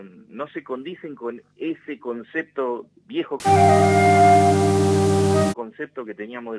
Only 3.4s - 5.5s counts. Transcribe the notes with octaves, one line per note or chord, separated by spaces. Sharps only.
G2 D#3 G3 D4 G4 G5
F5
D#5
F5
D#5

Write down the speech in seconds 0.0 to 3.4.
no se condicen con ese concepto, viejo